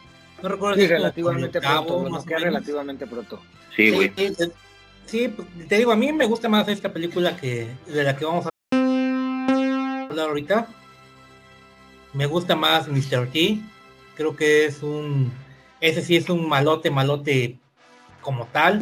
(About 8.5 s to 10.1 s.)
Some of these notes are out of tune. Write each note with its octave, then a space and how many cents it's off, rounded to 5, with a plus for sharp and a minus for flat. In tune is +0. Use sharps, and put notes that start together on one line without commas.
C4 -15
C4 +20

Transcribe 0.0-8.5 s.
No recuerdo Sí, si relativamente el cabo, pronto. Lo noquea relativamente pronto. Sí, güey. Sí, te digo, a mí me gusta más esta película que de la que vamos a